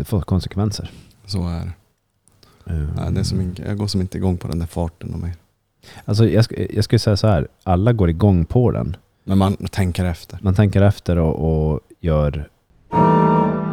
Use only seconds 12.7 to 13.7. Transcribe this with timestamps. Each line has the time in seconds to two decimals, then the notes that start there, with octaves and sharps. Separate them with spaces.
12.92 D#2 E3 G3 A3 D#4 A4 A#5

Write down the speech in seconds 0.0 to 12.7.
Det får konsekvenser. Så är det. Eh, Nej, det är som, jag går som inte igång på den där farten och mer. Alltså jag, sk- jag skulle säga så här, alla går igång på den. Men man tänker efter. Man tänker efter och, och gör